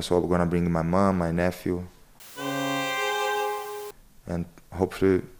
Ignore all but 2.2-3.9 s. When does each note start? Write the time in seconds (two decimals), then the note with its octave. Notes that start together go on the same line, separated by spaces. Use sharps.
2.38 C#3 G4 C5
2.96 G#4